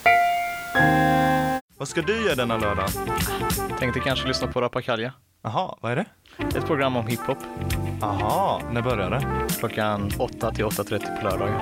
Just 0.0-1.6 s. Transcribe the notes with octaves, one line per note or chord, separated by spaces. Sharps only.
F5 B6 C#7 D7
D#2 C4 G#6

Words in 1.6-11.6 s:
Vad ska du göra denna lördag? Tänkte kanske lyssna på Rappakalja. Jaha, vad är det? Ett program om hiphop. Jaha, när börjar det? Klockan 8 till 8.30 på lördagar.